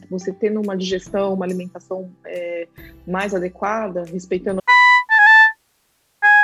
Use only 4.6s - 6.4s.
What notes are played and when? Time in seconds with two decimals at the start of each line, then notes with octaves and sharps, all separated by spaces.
4.68 B5
5.10 A5
5.19 G#5
5.27 A5
6.23 G#5